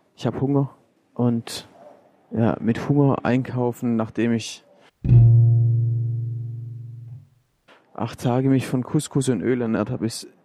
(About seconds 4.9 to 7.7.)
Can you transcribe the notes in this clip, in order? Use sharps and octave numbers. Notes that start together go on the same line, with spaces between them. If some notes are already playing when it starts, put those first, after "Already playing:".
A#2 C#3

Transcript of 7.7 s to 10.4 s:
acht Tage mich von Couscous und Öl ernährt habe, ist,